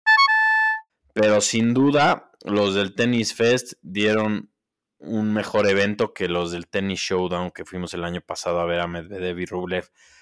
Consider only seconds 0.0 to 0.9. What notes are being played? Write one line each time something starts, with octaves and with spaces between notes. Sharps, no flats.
A5
C#6
A5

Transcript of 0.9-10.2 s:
Pero sin duda, los del Tennis Fest dieron un mejor evento que los del Tennis Showdown que fuimos el año pasado a ver a Medvedev y Rublev.